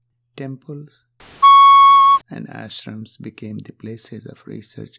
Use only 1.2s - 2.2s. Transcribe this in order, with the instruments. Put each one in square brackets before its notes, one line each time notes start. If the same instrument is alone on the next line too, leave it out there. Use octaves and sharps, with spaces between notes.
[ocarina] C#6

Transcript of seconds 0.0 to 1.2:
Temples